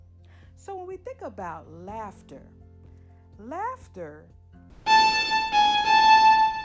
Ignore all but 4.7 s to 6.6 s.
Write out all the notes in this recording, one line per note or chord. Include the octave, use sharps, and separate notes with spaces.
A5
G#5
A5